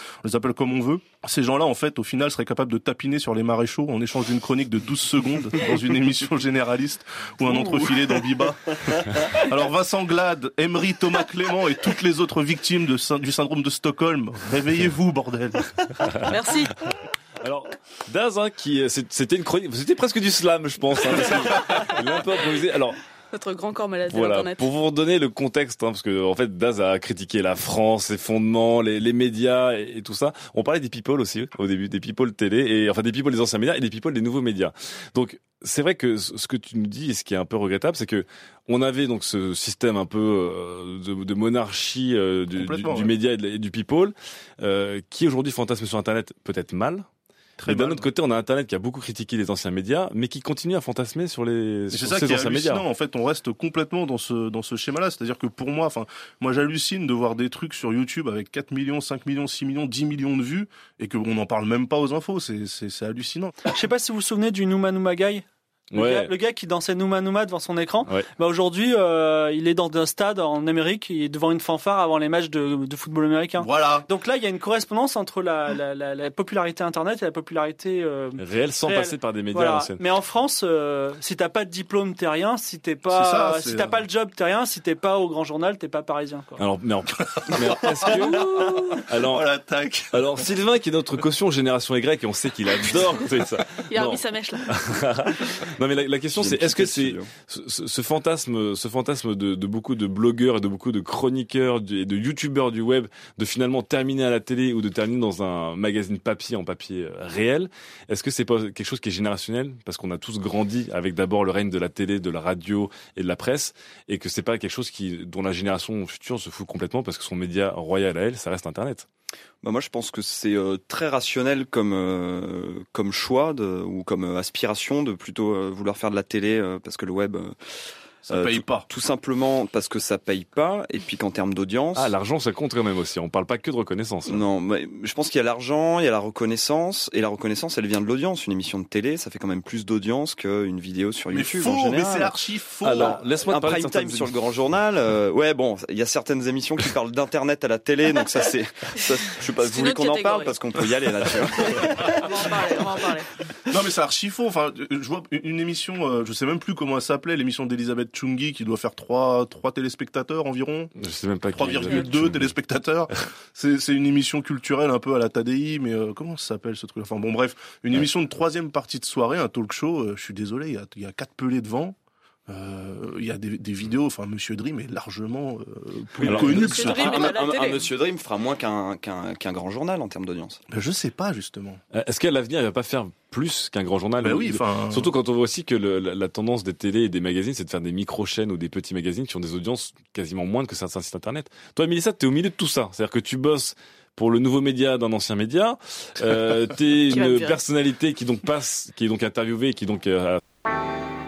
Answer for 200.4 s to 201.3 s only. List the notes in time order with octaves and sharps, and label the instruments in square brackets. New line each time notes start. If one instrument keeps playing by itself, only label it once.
[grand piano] D1 A#1 D#2 [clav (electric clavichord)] A3 [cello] C4 G4 [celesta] C#6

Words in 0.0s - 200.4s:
on les appelle comme on veut. Ces gens-là, en fait, au final, seraient capables de tapiner sur les maréchaux en échange d'une chronique de 12 secondes dans une émission généraliste ou un entrefilé dans Biba. Alors Vincent Emery, Thomas Clément et toutes les autres victimes de du syndrome de Stockholm, réveillez-vous, bordel. Merci. Alors, Daz, hein, qui, c'était une chronique, c'était presque du slam, je pense. Hein, parce que il a un peu improvisé. Alors, Notre grand corps malade de voilà, l'internet. pour vous redonner le contexte, hein, parce que en fait, Daz a critiqué la France, ses fondements, les, les médias et, et tout ça. On parlait des people aussi au début, des people télé et enfin des people des anciens médias et des people des nouveaux médias. Donc, c'est vrai que ce que tu nous dis, et ce qui est un peu regrettable, c'est que on avait donc ce système un peu euh, de, de monarchie euh, du, du, du ouais. média et, de et du people, euh, qui aujourd'hui fantasme sur Internet peut-être mal. Très Mais d'un autre côté, on a Internet qui a beaucoup critiqué les anciens médias, mais qui continue à fantasmer sur les Et sur C'est ça ces qui est anciens médias. hallucinant. En fait, on reste complètement dans ce dans ce schéma-là. C'est-à-dire que pour moi, enfin, moi, j'hallucine de voir des trucs sur YouTube avec 4 millions, 5 millions, 6 millions, 10 millions de vues et que on n'en parle même pas aux infos. C'est c'est c'est hallucinant. Je sais pas si vous vous souvenez du Numa Numa Guy. Le, Ouais. gars, le gars qui dansait Numa Numa devant son écran. Ouais. Bah aujourd'hui, euh, il est dans un stade en Amérique, il est devant une fanfare avant les matchs de, de football américain. Voilà. Donc là, il y a une correspondance entre la, la, la, la popularité Internet et la popularité. euh, Réel sans passer par des médias voilà. anciens. Mais en France, euh, si t'as pas de diplôme, t'es rien. Si t'es pas, ça, si t'as pas le job, t'es rien. Si t'es pas au grand journal, t'es pas parisien. Quoi. Alors, mais, en- mais est-ce que alors Voilà, tac. alors Sylvain qui est notre caution génération Y et on sait qu'il adore ça. Il a Non. remis sa mèche là. Non mais la, la question c'est est-ce que c'est ce, ce- fantasme ce fantasme de, de beaucoup de blogueurs et de beaucoup de chroniqueurs et de youtubeurs du web de finalement terminer à la télé ou de terminer dans un magazine papier en papier euh, réel est-ce que c'est pas quelque chose qui est générationnel? Parce qu'on a tous grandi avec d'abord le règne de la télé de la radio et de la presse et que c'est pas quelque chose qui dont la génération future se fout complètement parce que son média royal à elle ça reste internet Bah moi je pense que c'est euh, très rationnel comme euh, comme choix de, ou comme euh, aspiration de plutôt vouloir faire de la télé parce que le web Ça Euh, paye pas. tout simplement parce que ça paye pas et puis qu'en termes d'audience ah l'argent ça compte quand même aussi on parle pas que de reconnaissance hein. non mais je pense qu'il y a l'argent il y a la reconnaissance et la reconnaissance elle vient de l'audience une émission de télé ça fait quand même plus d'audience qu'une vidéo sur Mais YouTube faux, en mais c'est archi faux. alors laisse-moi parler de prime time sur le grand journal euh, ouais bon il y a certaines émissions qui parlent d'internet à la télé donc ça c'est je sais pas vous voulez qu'on en parle? parce qu'on peut y aller là-dessus On va en parler, on va en parler. Non mais c'est archi faux. Enfin, je vois une une émission, euh, je sais même plus comment elle s'appelait, l'émission d'Elisabeth Chungi qui doit faire trois trois téléspectateurs environ, je sais même pas qui- 3,2 téléspectateurs. C'est c'est une émission culturelle un peu à la TADI, mais euh, comment ça s'appelle ce truc? Enfin bon bref, une émission de troisième partie de soirée, un talk show. euh, je suis désolé, il y a, il y a quatre pelés devant. Euh, Il y a des, des vidéos. Enfin, Monsieur Dream est largement euh, plus Alors, connu que Monsieur ce. Dream un, un-. Monsieur Dream fera moins qu'un qu'un qu'un grand journal en termes d'audience. Ben, je sais pas justement. Euh, Est-ce qu'à l'avenir, il va pas faire plus qu'un grand journal? Ben ou- oui, enfin. Surtout quand on voit aussi que le- la, la tendance des télés et des magazines, c'est de faire des micro-chaînes ou des petits magazines qui ont des audiences quasiment moindres que certains sites internet. Toi, Mélissa, t'es au milieu de tout ça. C'est-à-dire que tu bosses pour le nouveau média d'un ancien média. Euh, t'es une personnalité qui donc passe, qui est donc interviewée, qui donc euh, a